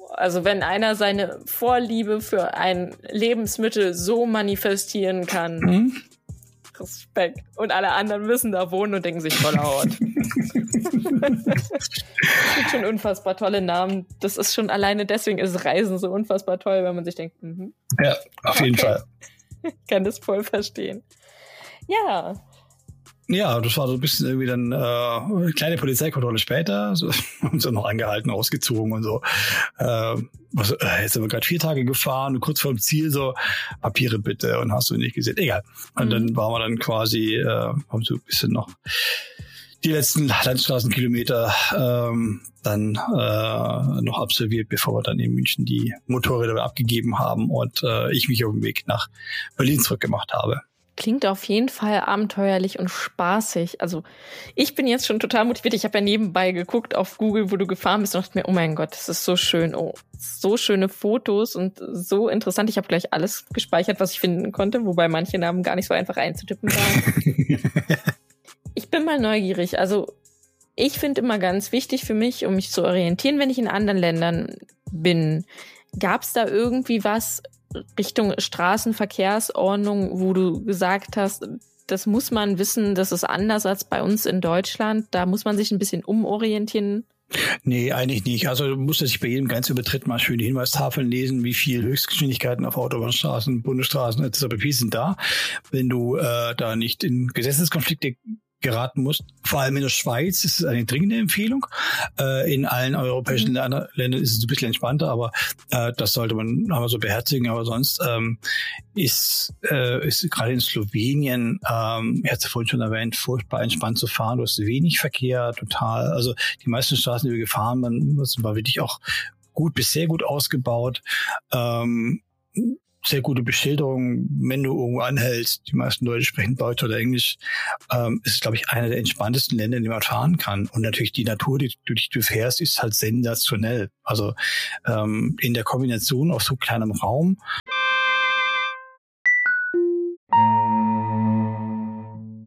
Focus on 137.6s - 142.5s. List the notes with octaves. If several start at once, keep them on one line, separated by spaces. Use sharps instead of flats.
C5 D6
B6
F#6
F4
A2 A#5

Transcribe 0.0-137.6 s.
Also wenn einer seine Vorliebe für ein Lebensmittel so manifestieren kann. Mhm. Respekt. Und alle anderen müssen da wohnen und denken sich voller Haut. schon unfassbar tolle Namen. Das ist schon alleine deswegen ist Reisen so unfassbar toll, wenn man sich denkt, mhm. Ja, auf jeden Fall. Ich kann das voll verstehen. Ja, ja, das war so ein bisschen irgendwie dann äh, kleine Polizeikontrolle später, so, uns dann noch angehalten, ausgezogen und so. Äh, was, äh, jetzt sind wir gerade vier Tage gefahren, kurz vorm Ziel so, Papiere bitte und hast du nicht gesehen. Egal. Und mhm. dann waren wir dann quasi, äh, haben so ein bisschen noch die letzten Landstraßenkilometer ähm, dann äh, noch absolviert, bevor wir dann in München die Motorräder abgegeben haben und äh, ich mich auf den Weg nach Berlin zurückgemacht habe. Klingt auf jeden Fall abenteuerlich und spaßig. Also ich bin jetzt schon total motiviert. Ich habe ja nebenbei geguckt auf Google, wo du gefahren bist und dachte mir, oh mein Gott, das ist so schön. Oh, so schöne Fotos und so interessant. Ich habe gleich alles gespeichert, was ich finden konnte, wobei manche Namen gar nicht so einfach einzutippen waren. ich bin mal neugierig. Also ich finde immer ganz wichtig für mich, um mich zu orientieren, wenn ich in anderen Ländern bin. Gab es da irgendwie was, Richtung Straßenverkehrsordnung, wo du gesagt hast, das muss man wissen, das ist anders als bei uns in Deutschland. Da muss man sich ein bisschen umorientieren. Nee, eigentlich nicht. Also du musst sich bei jedem Grenzübertritt mal schön die Hinweistafeln lesen, wie viel Höchstgeschwindigkeiten auf Autobahnstraßen, Bundesstraßen etc. sind da. Wenn du äh, da nicht in Gesetzeskonflikte geraten muss. Vor allem in der Schweiz ist es eine dringende Empfehlung. Äh, in allen europäischen mhm. Ländern ist es ein bisschen entspannter, aber äh, das sollte man aber so beherzigen. Aber sonst ähm, ist, äh, ist gerade in Slowenien, ähm, ich hatte es vorhin schon erwähnt, furchtbar entspannt zu fahren. Du hast wenig Verkehr, total. Also die meisten Straßen, die wir gefahren sind, war wirklich auch gut bis sehr gut ausgebaut. Ähm, sehr gute Beschilderung, wenn du irgendwo anhältst. Die meisten Leute sprechen Deutsch oder Englisch. Ähm, ist, glaube ich, einer der entspanntesten Länder, in denen man fahren kann. Und natürlich die Natur, die, die du fährst, ist halt sensationell. Also ähm, in der Kombination auf so kleinem Raum